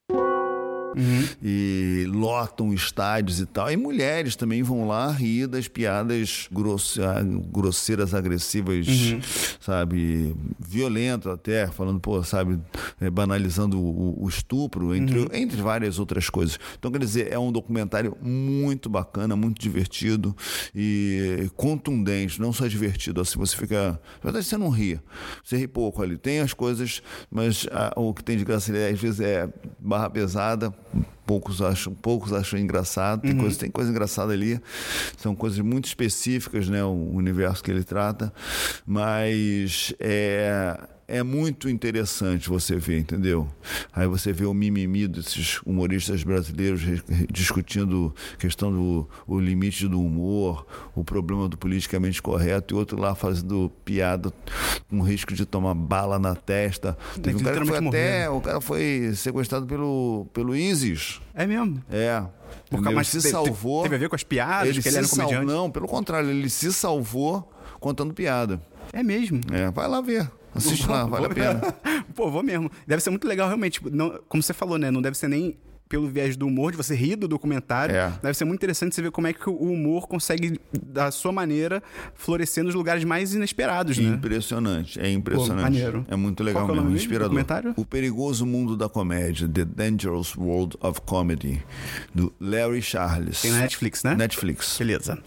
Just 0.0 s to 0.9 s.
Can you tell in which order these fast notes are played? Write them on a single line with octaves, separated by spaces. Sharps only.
F#4 C4 B4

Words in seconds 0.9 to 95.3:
Uhum. E lotam estádios e tal. E mulheres também vão lá rir das piadas grosse- ah, grosseiras, agressivas, Uhum. sabe? Violentas até, falando, pô, sabe? é, banalizando o, o estupro, entre, entre várias outras coisas. Então, quer dizer, é um documentário muito bacana, muito divertido e contundente, não só divertido, assim, você fica. Na verdade, você não ri. Você ri pouco ali. Tem as coisas, mas ah, o que tem de graça ali, às vezes é barra pesada, poucos acham, poucos acham engraçado. Tem, coisa, tem coisa engraçada ali. São coisas muito específicas, né? O universo que ele trata. Mas é. É muito interessante você ver, entendeu? Aí você vê o mimimi desses humoristas brasileiros discutindo questão do o limite do humor, o problema do politicamente correto, e outro lá fazendo piada com risco de tomar bala na testa. Teve um cara que foi até. né? O cara foi sequestrado pelo, pelo ISIS. É mesmo. É. Por Entendeu? causa- se te- salvou. Teve a ver com as piadas, que ele era um comediante. Não, pelo contrário, ele se salvou contando piada. É mesmo. É, vai lá ver. Assiste lá, vale a pena. Pô, vou mesmo. Deve ser muito legal, realmente. Tipo, não- como você falou, né? Não deve ser nem pelo viés do humor, de você rir do documentário. É. Deve ser muito interessante você ver como é que o humor consegue, da sua maneira, florescer nos lugares mais inesperados, né? Impressionante, é impressionante. maneiro. É muito legal Qual que é o mesmo, mesmo inspirador. O Perigoso Mundo da Comédia, The Dangerous World of Comedy, do Larry Charles. Tem na Netflix, né? Netflix. Beleza.